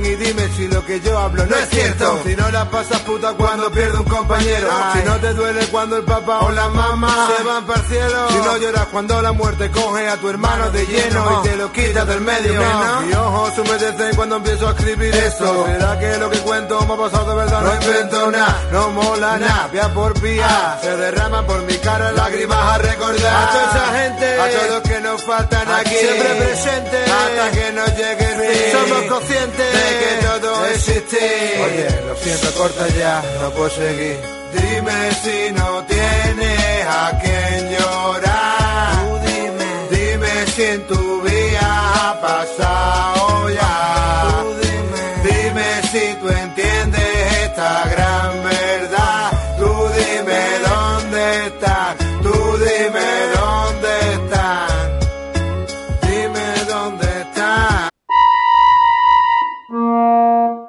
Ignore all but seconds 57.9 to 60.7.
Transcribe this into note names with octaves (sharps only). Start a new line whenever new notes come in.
A#5 B5
A#3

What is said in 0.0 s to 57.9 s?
y dime si lo que yo hablo no es cierto. Si no la pasas puta cuando pierde un compañero. Si no te duele cuando el papá o la mamá se van para el cielo. Si no lloras cuando la muerte coge a tu hermano de lleno y te lo quita del medio. Mi ojos humedecen cuando empiezo a escribir esto. ¿Será que lo que cuento me ha pasado de verdad? No invento nada, no mola nada, vía por vía. Se derraman por mi cara lágrimas a recordar. A toda esa gente, a todos los que nos faltan aquí. Siempre presentes, hasta que nos llegue el fin. Somos conscientes de que todo existe. Oye, lo siento, corta ya, no puedo seguir. Dime si no tienes a quien llorar. dime, dime si en tu vida ha pasado ya. Dime si tú entiendes